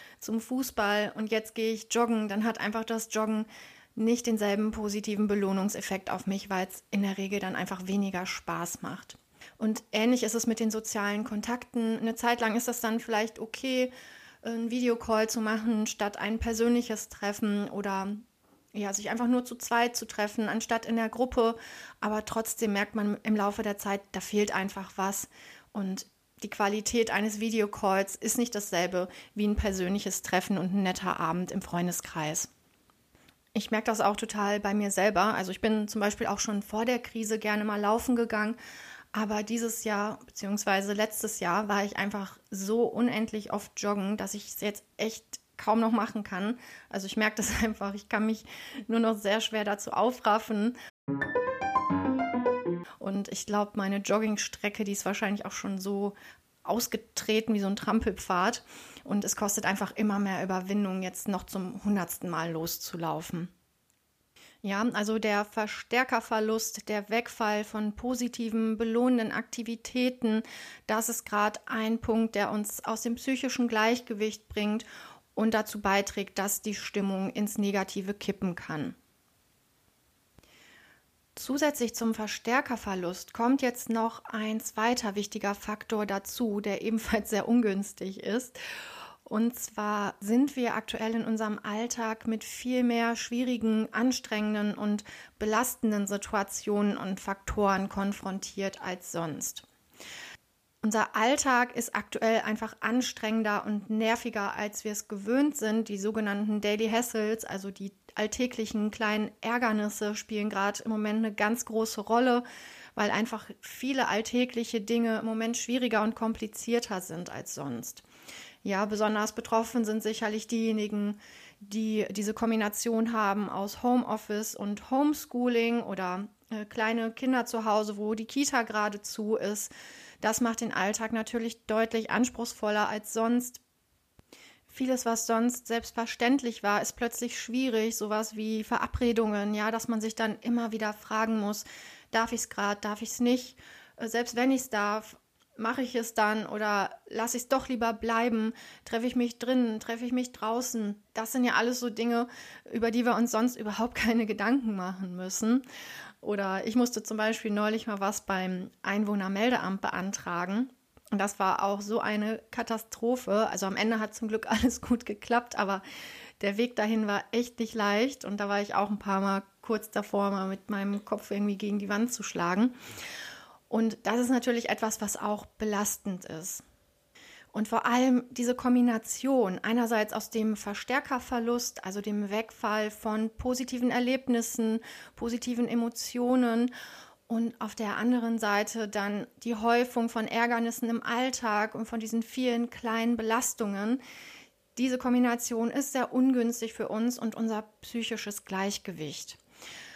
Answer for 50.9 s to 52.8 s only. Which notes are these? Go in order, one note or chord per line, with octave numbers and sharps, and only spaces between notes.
C#3
A6
B4
C5
G5
C6
F#2
C4
F5
B3
B4
F3